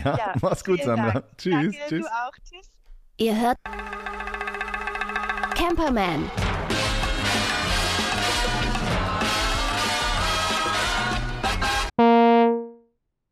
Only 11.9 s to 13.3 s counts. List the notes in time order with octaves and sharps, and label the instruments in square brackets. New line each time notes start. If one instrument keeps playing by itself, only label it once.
[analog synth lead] A#3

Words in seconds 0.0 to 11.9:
Ja, ja mach's gut, Sandra. Dank. Tschüss. Danke, tschüss. Du auch. Tschüss. Ihr hört Camperman.